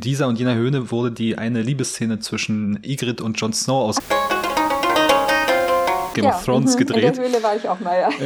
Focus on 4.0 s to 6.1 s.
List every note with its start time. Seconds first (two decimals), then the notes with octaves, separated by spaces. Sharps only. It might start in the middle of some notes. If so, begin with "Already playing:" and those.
4.10 G#3 C#5
4.30 G#3 F#4
4.43 F4
4.50 C#4
4.57 D#4
4.70 C#4
4.83 F4
4.89 D#3
4.96 D#4
5.09 G#3 C#4
5.28 C#4 D#4
5.48 C4 F4
5.68 C4
5.87 F#3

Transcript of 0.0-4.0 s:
dieser und jener Höhle wurde die eine Liebesszene zwischen Ygritte und Jon Snow aus Ach